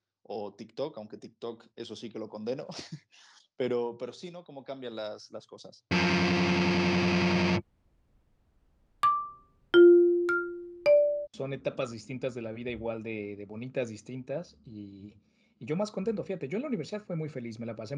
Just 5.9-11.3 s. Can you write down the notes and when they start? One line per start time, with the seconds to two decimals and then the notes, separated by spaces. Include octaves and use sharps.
5.92 F#2 F3
9.03 D6
9.74 F4
10.29 F6
10.86 D5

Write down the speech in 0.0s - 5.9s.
o TikTok, aunque TikTok eso sí que lo condeno. Pero, pero sí, ¿no? Cómo cambian las, las cosas.